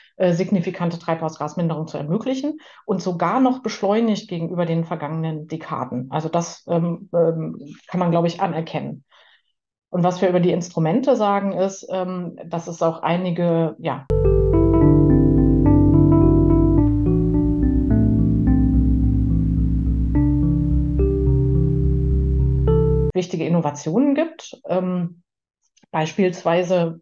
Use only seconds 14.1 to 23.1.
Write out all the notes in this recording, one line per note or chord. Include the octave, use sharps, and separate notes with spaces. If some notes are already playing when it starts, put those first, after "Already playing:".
Already playing: A1 G2 D3 A4 B4
A1 G4
G2 E4
E4
D3 D4
A1 C4
A1 C4
G2 D4
D3 E4
E4
A1 F#4
A1 E4
A2 D4
E3 F#4
B1 D4
B1 C4
A2 A3
E3
B1 C4
B1
A2
E3
B1
B1
C3 D4
E3
C2
C2 G4
C3
E3
C2
C2
C3
E3 A4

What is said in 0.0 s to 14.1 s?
äh, signifikante Treibhausgasminderung zu ermöglichen und sogar noch beschleunigt gegenüber den vergangenen Dekaden. Also das ähm, ähm, kann man, glaube ich, anerkennen. Und was wir über die Instrumente sagen, ist, ähm, dass es auch einige ja,